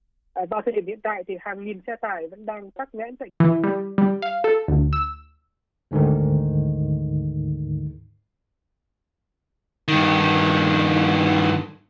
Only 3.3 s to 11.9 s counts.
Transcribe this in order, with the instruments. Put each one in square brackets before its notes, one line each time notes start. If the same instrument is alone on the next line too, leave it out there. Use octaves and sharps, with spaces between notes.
[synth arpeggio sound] E3
G3
G3
F5
A4
D2
E6
[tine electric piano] D2 G#2 D3 D#3
[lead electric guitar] G2 D#3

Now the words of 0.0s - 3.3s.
Vào thời điểm hiện tại thì hàng nghìn xe tải vẫn đang tắc nghẽn tại